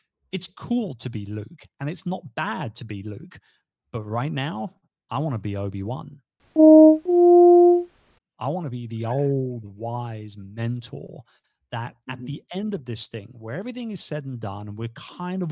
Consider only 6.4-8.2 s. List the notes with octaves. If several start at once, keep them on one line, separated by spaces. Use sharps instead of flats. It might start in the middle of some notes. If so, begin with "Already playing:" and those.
D#4
F4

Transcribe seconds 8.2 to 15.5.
I want to be the old wise mentor that at mm-hmm. the end of this thing, where everything is said and done, and we're kind of